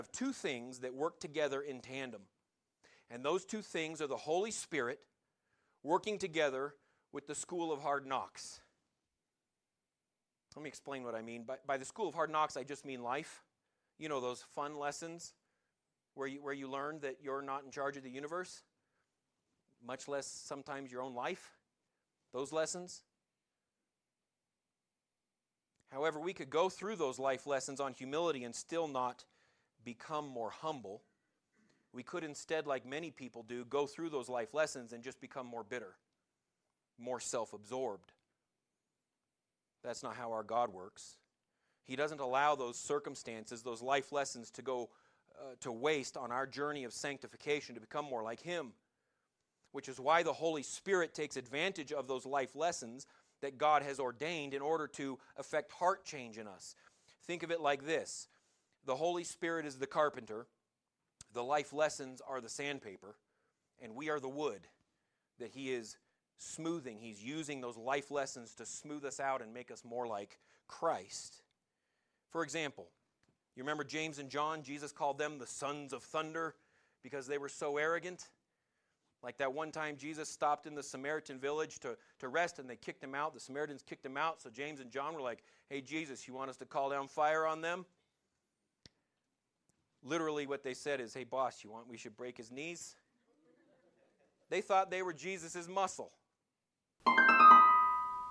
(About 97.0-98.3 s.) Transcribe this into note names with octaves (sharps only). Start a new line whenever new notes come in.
C6
G6
E6
D#6
B5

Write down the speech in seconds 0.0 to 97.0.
of two things that work together in tandem. And those two things are the Holy Spirit working together with the school of hard knocks. Let me explain what I mean. By, by the school of hard knocks, I just mean life. You know, those fun lessons where you, where you learn that you're not in charge of the universe, much less sometimes your own life. Those lessons. However, we could go through those life lessons on humility and still not become more humble. We could instead, like many people do, go through those life lessons and just become more bitter, more self absorbed. That's not how our God works. He doesn't allow those circumstances, those life lessons to go uh, to waste on our journey of sanctification to become more like Him. Which is why the Holy Spirit takes advantage of those life lessons that God has ordained in order to effect heart change in us. Think of it like this the Holy Spirit is the carpenter, the life lessons are the sandpaper, and we are the wood that He is smoothing. He's using those life lessons to smooth us out and make us more like Christ. For example, you remember James and John? Jesus called them the sons of thunder because they were so arrogant. Like that one time Jesus stopped in the Samaritan village to, to rest and they kicked him out. The Samaritans kicked him out. So James and John were like, Hey, Jesus, you want us to call down fire on them? Literally, what they said is, Hey, boss, you want we should break his knees? They thought they were Jesus' muscle.